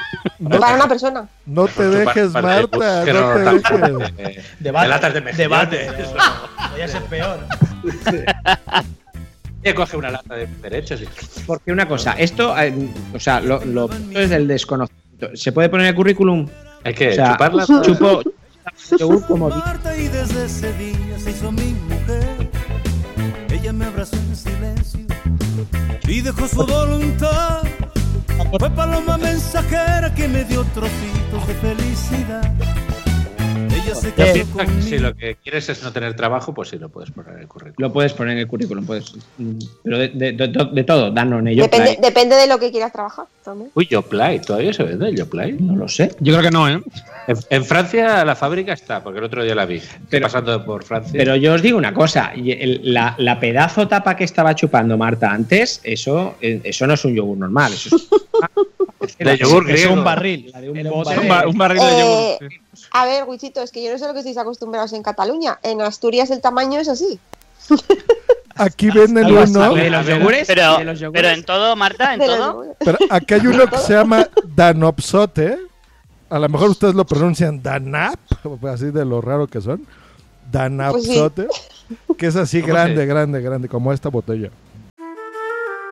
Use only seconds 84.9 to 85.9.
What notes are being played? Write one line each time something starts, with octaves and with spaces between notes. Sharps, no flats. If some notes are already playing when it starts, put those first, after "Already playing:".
E4
A4
A4
A#4
G4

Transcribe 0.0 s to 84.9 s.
Para una persona. No te dejes, Marta, bus que no te tampoco, dejes. eh, Debate. de latas de mejillones. Debate. Voy a ser peor. Coge una lata de derechos. Porque una cosa, esto, eh, o sea, lo, lo es del desconocimiento. ¿Se puede poner el currículum? Hay que O sea, chuparla. Chupo yogur como Marta y desde ese día se hizo mi mujer. Ella me abrazó en silencio y dejó su voluntad. Fue paloma mensajera que me dio trocitos de felicidad. Ella se casó conmigo. si lo que quieres es no tener trabajo, pues sí lo puedes poner en el currículum. Lo puedes poner en el currículum, puedes. mm, Pero de, de- de- de todo, Danone, yo Depende, depende de lo que quieras trabajar también. Uy, Yoplay, ¿todavía se vende el Yoplay? No lo sé. Yo creo que no, ¿eh? En, en Francia la fábrica está, porque el otro día la vi. Pero- pasando por Francia. Pero yo os digo una cosa, la, la pedazo tapa que estaba chupando Marta antes, eso, eh, eso no es un yogur normal, eso es, De yogur Es griego. un barril. la de un Era un bote. Un, bar- un barril de Eh, yogur. a ver, Wichito, es que yo no sé lo que estáis acostumbrados en Cataluña. En Asturias el tamaño es así. Aquí venden uno, de los yogures, Pero, de los yogures. pero en todo, Marta, en todo. pero aquí hay uno que se llama Danopsote. A lo mejor ustedes lo pronuncian Danap, así de lo raro que son. Danapsote, que es así ¿Cómo grande, se- grande, grande, como esta botella.